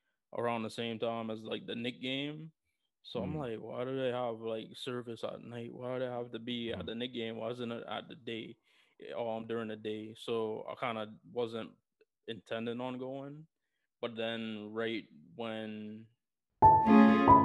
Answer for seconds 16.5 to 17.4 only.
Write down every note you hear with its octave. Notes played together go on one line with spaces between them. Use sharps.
A5
A3 C#4 F4 G#4
B5